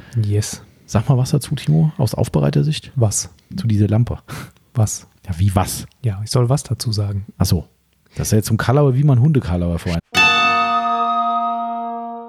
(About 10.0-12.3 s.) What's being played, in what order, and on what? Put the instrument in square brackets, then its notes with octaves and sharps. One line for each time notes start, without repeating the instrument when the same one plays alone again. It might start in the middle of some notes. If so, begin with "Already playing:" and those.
[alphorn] A#3 [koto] F#5 A5 [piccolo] D#6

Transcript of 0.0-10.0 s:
Yes. Sag mal was dazu, Timo, aus Aufbereitersicht Was? zu dieser Lampe. Was? Ja, wie was? Ja, ich soll was dazu sagen. Achso, das ist ja jetzt zum Kalauer, wie man Hundekalauer vorhin.